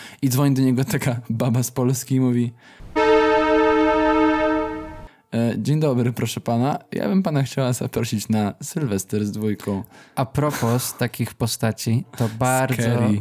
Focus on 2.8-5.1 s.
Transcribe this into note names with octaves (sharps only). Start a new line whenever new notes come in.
D#4 A4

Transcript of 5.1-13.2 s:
e, dzień dobry, proszę pana, ja bym pana chciała zaprosić na Sylwester z dwójką. A propos takich postaci, to bardzo, Scary.